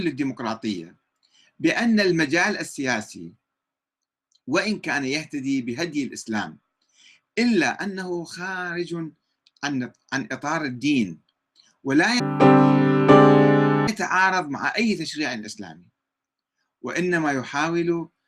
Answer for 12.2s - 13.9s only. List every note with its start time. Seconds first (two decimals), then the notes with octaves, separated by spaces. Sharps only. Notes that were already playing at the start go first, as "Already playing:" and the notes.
Already playing: D3 G3 C4 G4
12.40 D3 G3 C4 G4
13.08 D3 G#3 C4 G4 D5